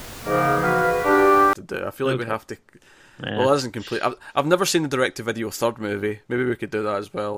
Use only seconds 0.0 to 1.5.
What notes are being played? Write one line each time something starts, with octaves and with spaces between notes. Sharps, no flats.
G#2 C#3 E3 F3 A#3
F#4 B4 F5
D4 G4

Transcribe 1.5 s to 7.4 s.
to do. I feel like we have to. Yeah. Well, that isn't complete. I've, I've never seen the direct-to-video third movie. Maybe we could do that as well